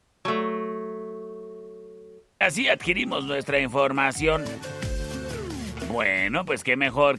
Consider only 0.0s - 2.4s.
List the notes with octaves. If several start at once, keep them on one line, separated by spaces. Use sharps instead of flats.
F#3 A3